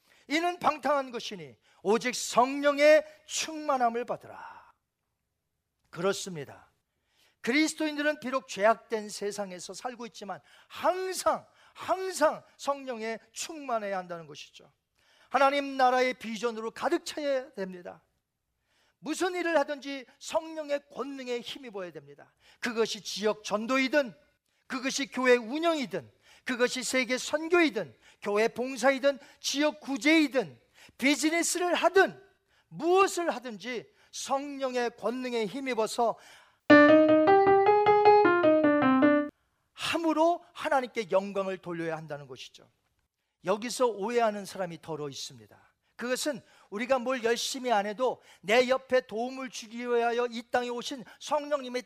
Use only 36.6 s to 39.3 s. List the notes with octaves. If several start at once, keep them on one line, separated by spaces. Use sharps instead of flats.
D4
D#4
D#4
G4
G4
G#4
G#4
G#4
F4
D#4
D4
C4
D4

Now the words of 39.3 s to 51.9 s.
함으로 하나님께 영광을 돌려야 한다는 것이죠. 여기서 오해하는 사람이 더러 있습니다. 그것은 우리가 뭘 열심히 안 해도 내 옆에 도움을 주기 위하여 이 땅에 오신 성령님이